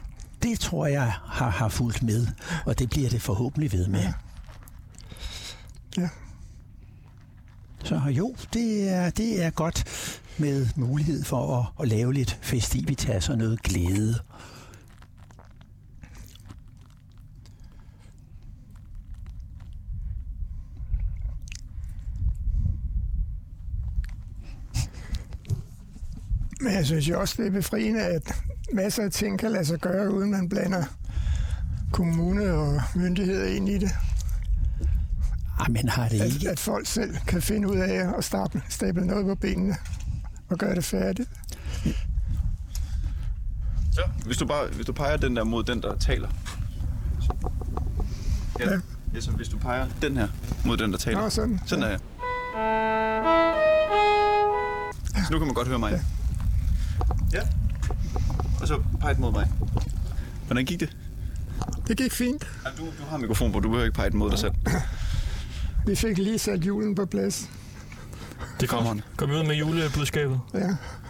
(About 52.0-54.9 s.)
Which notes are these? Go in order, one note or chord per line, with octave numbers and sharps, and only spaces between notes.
B4
A3
E4
D#5
G#4
B4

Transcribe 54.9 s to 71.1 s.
Så nu kan man godt høre mig. Ja. ja. Og så pege den mod mig. Hvordan gik det? Det gik fint. Ja, du, du har mikrofon på, du behøver ikke pege den mod dig selv. Vi fik lige sat julen på plads. Det Kommer kom, han. kom ud med julebudskabet. Ja.